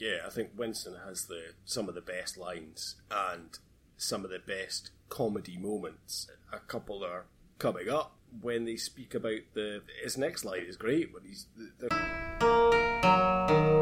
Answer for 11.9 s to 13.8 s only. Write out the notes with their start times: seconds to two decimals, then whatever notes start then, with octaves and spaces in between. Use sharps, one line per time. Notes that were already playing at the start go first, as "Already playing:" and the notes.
11.91 E4
12.41 A#3
12.72 A#4
13.03 F#3
13.48 D#3